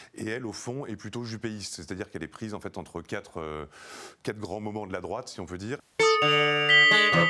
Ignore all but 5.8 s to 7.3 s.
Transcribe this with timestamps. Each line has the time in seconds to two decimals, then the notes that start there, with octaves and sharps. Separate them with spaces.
5.99 A4 D#6 C#7
6.22 D3 F7
6.69 B6 G7
6.91 G#3
7.12 E2 C3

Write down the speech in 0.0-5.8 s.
et elle, au fond, est plutôt jupéiste, c'est-à-dire qu'elle est prise en fait entre quatre, quatre grands moments de la droite, si on peut dire.